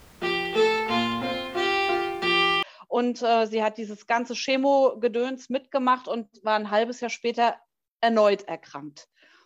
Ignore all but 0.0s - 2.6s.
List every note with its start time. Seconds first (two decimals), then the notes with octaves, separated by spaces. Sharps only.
0.22 F3 G4
0.55 A3 A4
0.88 A#2 F4
1.21 C4 F4
1.55 F4 G4
1.89 F4
2.22 F3 G4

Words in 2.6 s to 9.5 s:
Und äh, sie hat dieses ganze Chemo-Gedöns mitgemacht und war ein halbes Jahr später erneut erkrankt.